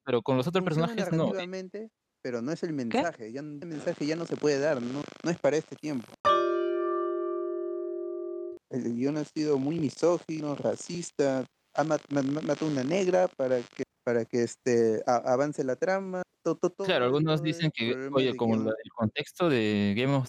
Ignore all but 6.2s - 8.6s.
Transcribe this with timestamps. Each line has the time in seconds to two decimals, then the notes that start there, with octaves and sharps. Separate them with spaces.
6.25 F4 G4 D5 D#5 D6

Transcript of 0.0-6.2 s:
Pero con los otros personajes no. pero no es el mensaje. Ya, el mensaje ya no se puede dar, no, no es para este tiempo.